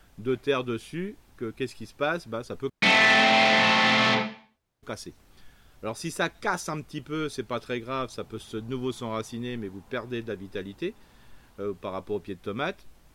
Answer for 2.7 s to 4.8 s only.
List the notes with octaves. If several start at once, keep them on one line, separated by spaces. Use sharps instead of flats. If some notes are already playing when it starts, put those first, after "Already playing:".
A3 C4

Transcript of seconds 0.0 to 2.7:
de terre dessus que qu'est-ce qui se passe bah, ça peut